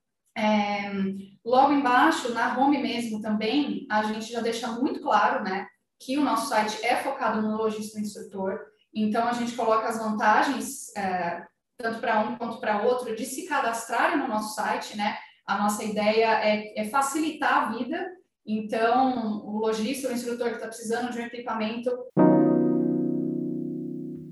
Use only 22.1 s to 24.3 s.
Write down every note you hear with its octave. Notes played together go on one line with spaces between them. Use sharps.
D#3 F#3 B3 C#4 D#4 F4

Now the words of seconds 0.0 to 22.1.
É, logo embaixo, na home mesmo também, a gente já deixa muito claro né, que o nosso site é focado no lojista instrutor. Então, a gente coloca as vantagens é, tanto para um quanto para outro, de se cadastrarem no nosso site, né? A nossa ideia é, é facilitar a vida. Então, o lojista, o instrutor que está precisando de um equipamento,